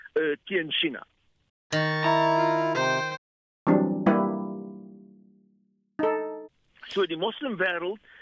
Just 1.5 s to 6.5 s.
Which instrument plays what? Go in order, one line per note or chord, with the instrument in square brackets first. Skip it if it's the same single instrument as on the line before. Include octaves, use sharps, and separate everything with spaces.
[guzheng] D#3 [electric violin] C#6 A6
[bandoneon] E4 [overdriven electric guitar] A#5
[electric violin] F4
[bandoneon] C3 [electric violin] C5 G5
[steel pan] E3 F#3 G3 C4 D4
G3 A#3 E4 G4 B4
D#4 A4